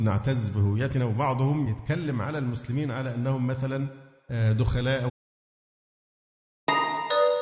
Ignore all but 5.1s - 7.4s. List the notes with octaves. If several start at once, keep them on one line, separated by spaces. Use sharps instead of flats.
A#5 D#6 A#6 C7
B4 D5 D#6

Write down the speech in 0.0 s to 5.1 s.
نعتز بهويتنا وبعضهم يتكلم على المسلمين على أنهم مثلا آه، دخلاء